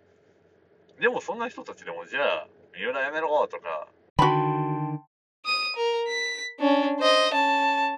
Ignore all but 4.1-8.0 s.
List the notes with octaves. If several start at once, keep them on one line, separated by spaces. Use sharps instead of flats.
D3 D#3 F#4 G5 A5 B5 C6
D#6 D#7
A#4
B6
C#4 D4
C5 D#5
C#4 A5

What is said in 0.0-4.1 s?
でも、そんな人たちでも、じゃあ、三浦やめろとか、